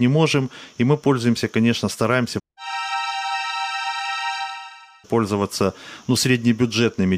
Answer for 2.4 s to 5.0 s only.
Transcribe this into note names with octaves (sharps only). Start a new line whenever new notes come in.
G5 A#5 E6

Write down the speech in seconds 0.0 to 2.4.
не можем. И мы пользуемся, конечно, стараемся